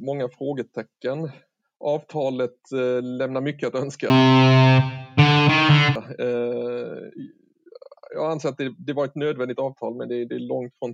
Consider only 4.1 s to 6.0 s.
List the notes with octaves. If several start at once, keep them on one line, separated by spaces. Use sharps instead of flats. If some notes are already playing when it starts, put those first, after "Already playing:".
Already playing: C3
D3
D#3
D3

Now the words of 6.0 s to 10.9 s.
Eh, jag anser att det, det, var ett nödvändigt avtal men det, det, är långt från